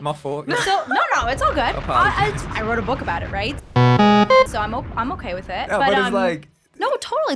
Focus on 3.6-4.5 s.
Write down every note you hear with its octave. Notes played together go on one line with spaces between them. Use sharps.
B2
G#3
C5